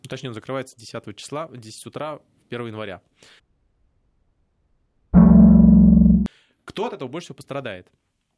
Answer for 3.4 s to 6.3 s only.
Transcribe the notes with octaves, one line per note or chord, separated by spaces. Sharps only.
C2 F3 G3 A3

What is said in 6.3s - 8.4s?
Кто от этого больше всего пострадает?